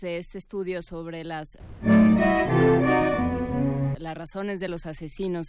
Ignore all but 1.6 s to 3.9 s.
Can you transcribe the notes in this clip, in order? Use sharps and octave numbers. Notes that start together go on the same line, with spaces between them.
A2 F#3 A3 D#4 D5
G3 E4 F#4 D#5 E5
C3 E3 F4 G4 A4
D#4 F#4 D5
F2 B3
C#3